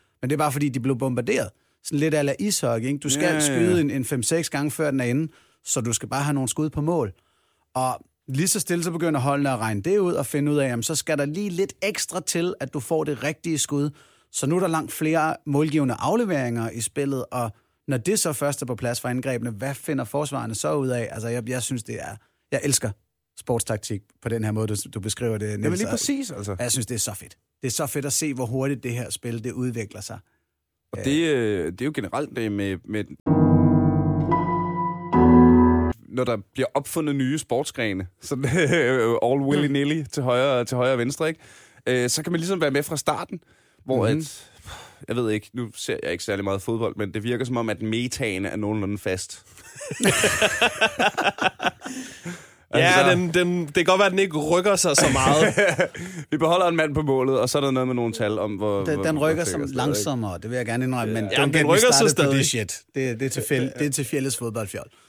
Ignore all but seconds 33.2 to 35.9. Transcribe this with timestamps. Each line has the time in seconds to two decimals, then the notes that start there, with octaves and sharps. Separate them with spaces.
33.26 G1 D#3 E3 B3
34.29 F3 B5
35.13 E2 F#3 A3 B3 F#4 B5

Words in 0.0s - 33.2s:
Men det er bare fordi, de blev bombarderet. Sådan lidt ala ishockey, ikke? Du skal Ja, ja, ja, skyde en, en 5-6 gange før den er inde, så du skal bare have nogle skud på mål. Og lige så stille, så begynder holdene at regne det ud og finde ud af, jamen, så skal der lige lidt ekstra til, at du får det rigtige skud. Så nu er der langt flere målgivende afleveringer i spillet, og når det så først er på plads for angrebene, hvad finder forsvarerne så ud af? Altså, jeg, jeg synes, det er... Jeg elsker sportstaktik på den her måde, du, du beskriver det, Niels. Jamen lige præcis, altså. Jeg synes, det er så fedt. Det er så fedt at se, hvor hurtigt det her spil, det udvikler sig. Og det, øh, det er jo generelt det med, med,